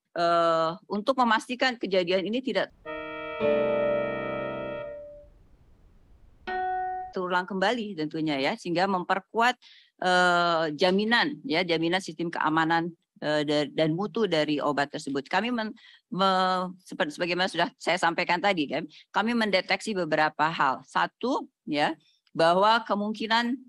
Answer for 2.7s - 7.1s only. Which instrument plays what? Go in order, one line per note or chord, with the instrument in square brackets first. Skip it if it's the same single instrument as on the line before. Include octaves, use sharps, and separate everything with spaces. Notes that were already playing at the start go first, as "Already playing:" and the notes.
[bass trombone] D#3 [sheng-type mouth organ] A#4 D#5 E5
[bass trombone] C2 [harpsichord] A3 [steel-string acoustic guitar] D4 D5 A5
[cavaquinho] F#4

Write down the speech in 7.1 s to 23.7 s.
terulang kembali tentunya ya sehingga memperkuat uh, jaminan ya jaminan sistem keamanan uh, dan mutu dari obat tersebut. Kami men, me, seperti sebagaimana sudah saya sampaikan tadi kan, kami mendeteksi beberapa hal. Satu ya bahwa kemungkinan